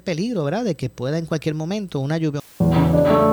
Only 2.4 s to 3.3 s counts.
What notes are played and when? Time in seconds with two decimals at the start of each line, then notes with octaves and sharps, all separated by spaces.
2.60 E2
2.76 C#3
2.93 D4
3.10 A3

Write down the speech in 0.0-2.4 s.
peligro, ¿verdad? De que pueda en cualquier momento una lluvia,